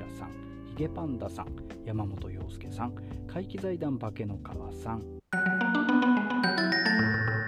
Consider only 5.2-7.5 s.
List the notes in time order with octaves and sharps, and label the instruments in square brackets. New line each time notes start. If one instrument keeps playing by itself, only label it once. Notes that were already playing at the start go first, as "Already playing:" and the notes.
[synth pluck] F#3 [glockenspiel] F#6
[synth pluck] F#3
A#3
D4
B3
B3
G#3
B3
[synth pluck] F#3 [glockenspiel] G6
[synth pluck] E4 [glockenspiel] A6
[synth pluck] F#3 [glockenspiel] A#6
[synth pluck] A3 [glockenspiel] A6
[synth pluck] A2
A2
A2